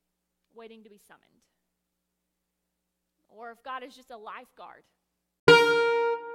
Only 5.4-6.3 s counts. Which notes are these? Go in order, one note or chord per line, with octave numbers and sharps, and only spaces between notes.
A#4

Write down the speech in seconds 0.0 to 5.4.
waiting to be summoned, or if God is just a lifeguard